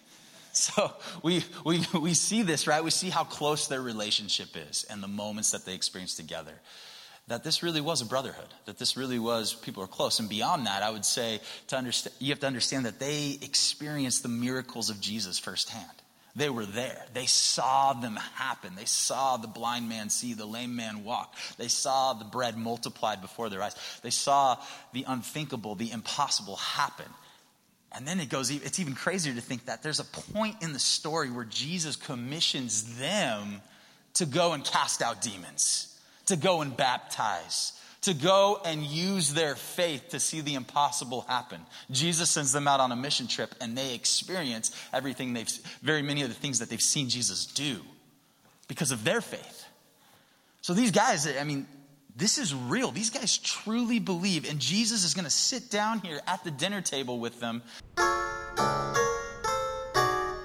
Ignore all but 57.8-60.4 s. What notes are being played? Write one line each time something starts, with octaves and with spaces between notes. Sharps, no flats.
F4 A4 C#5
C#2 D4 A4 G5
A#4 C#5 F5
A4 C5
D#4 F#4 G#4 D5 D#5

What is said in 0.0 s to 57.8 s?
So we, we, we see this, right? We see how close their relationship is and the moments that they experience together. That this really was a brotherhood, that this really was people are close. And beyond that, I would say to understand, you have to understand that they experienced the miracles of Jesus firsthand. They were there. They saw them happen. They saw the blind man see, the lame man walk. They saw the bread multiplied before their eyes. They saw the unthinkable, the impossible happen. And then it goes, it's even crazier to think that there's a point in the story where Jesus commissions them to go and cast out demons, to go and baptize, to go and use their faith to see the impossible happen. Jesus sends them out on a mission trip and they experience everything they've, very many of the things that they've seen Jesus do because of their faith. So these guys, I mean, this is real. These guys truly believe. And Jesus is going to sit down here at the dinner table with them.